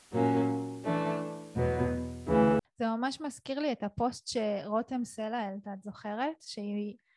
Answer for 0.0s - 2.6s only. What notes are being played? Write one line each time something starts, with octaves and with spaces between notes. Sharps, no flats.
A#2 F#3 A#3 C#4
E3 A3 D4
E2 B2 F#3 B3
D2 C#3 E3